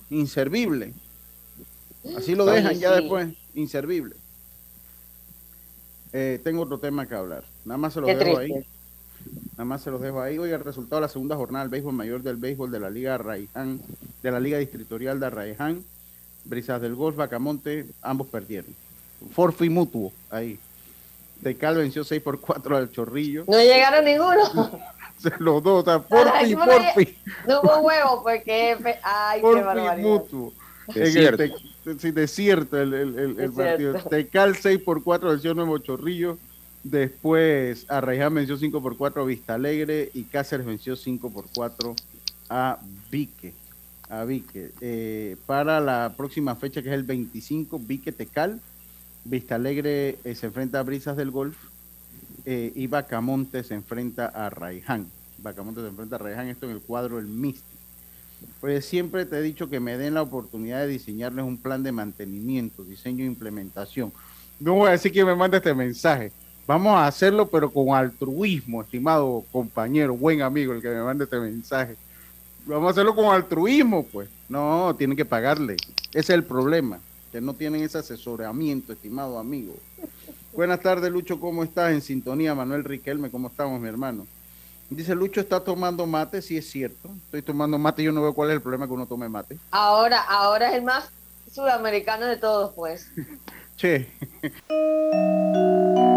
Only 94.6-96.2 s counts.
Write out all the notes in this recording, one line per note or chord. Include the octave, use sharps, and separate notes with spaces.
D#4 D#5
F#3 E5
F#4 F5
B3 F#5